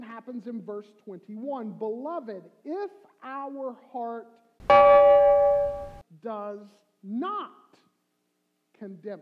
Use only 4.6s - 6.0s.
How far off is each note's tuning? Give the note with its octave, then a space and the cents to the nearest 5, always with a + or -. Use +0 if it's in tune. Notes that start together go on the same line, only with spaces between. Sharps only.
D5 -45 G5 +45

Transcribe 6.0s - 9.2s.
does not condemn